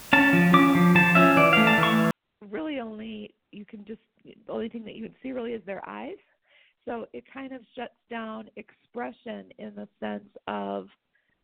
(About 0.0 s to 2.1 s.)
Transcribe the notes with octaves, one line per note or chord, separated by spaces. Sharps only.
C#4 A5
F3
C#4 D6
F3
F3 A5
C#4 E5
E3 D5
A3 F5
A5
E3
C#6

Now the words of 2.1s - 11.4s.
really only you can just the only thing that you can see really is their eyes. So it kind of shuts down expression in the sense of